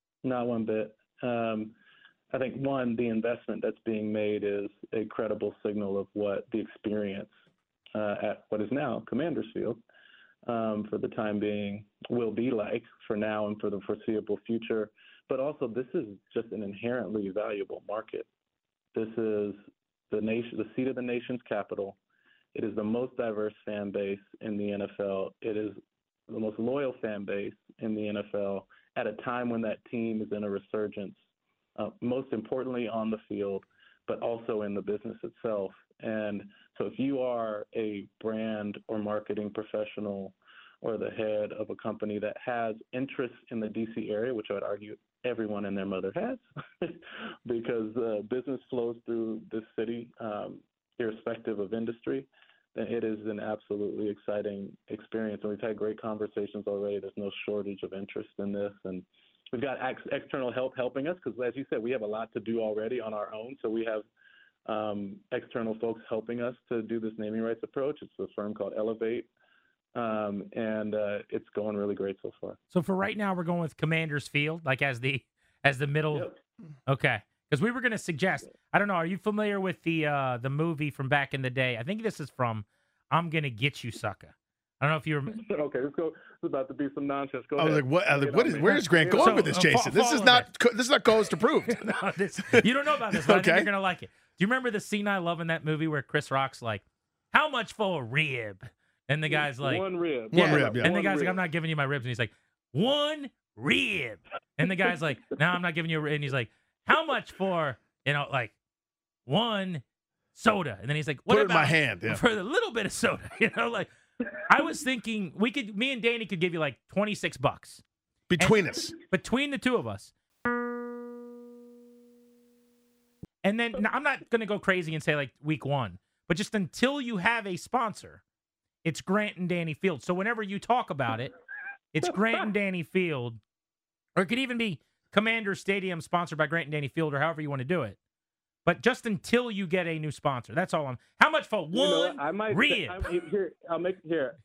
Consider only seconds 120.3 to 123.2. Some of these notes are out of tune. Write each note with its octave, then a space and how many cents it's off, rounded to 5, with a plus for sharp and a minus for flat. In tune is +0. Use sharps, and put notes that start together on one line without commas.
B3 -45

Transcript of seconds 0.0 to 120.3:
not one bit. Um, I think one, the investment that's being made is a credible signal of what the experience uh, at what is now Commander's Field um, for the time being will be like for now and for the foreseeable future. But also, this is just an inherently valuable market. This is the nation, the seat of the nation's capital. It is the most diverse fan base in the NFL. It is the most loyal fan base in the NFL at a time when that team is in a resurgence. Uh, most importantly, on the field, but also in the business itself. And so, if you are a brand or marketing professional or the head of a company that has interest in the DC area, which I would argue everyone and their mother has, because uh, business flows through this city, um, irrespective of industry, it is an absolutely exciting experience. And we've had great conversations already. There's no shortage of interest in this. And we've got ex- external help helping us because, as you said, we have a lot to do already on our own. So we have um, external folks helping us to do this naming rights approach. It's a firm called Elevate um, and uh, it's going really great so far. So for right now, we're going with Commanders Field, like as the as the middle. Yep. Okay, because we were going to suggest. I don't know. Are you familiar with the uh, the movie from back in the day? I think this is from "I'm Gonna Get You, Sucker." I don't know if you remember. okay, let's go. It's about to be some nonsense. Go I was like, what? like, what is? Where is Grant going so, with this, uh, Jason? Uh, this is not. Co- this is not coast approved. no, this, you don't know about this, but okay. I think you're gonna like it. Do you remember the scene I love in that movie where Chris Rock's like, "How much for a rib?" And the guy's like, one rib. Yeah. One rib, yeah. And the guy's like, I'm not giving you my ribs. And he's like, one rib. And the guy's like, no, I'm not giving you a rib. And he's like, how much for, you know, like one soda? And then he's like, what Put about my hand yeah. for a little bit of soda? You know, like I was thinking we could, me and Danny could give you like 26 bucks between and, us, between the two of us.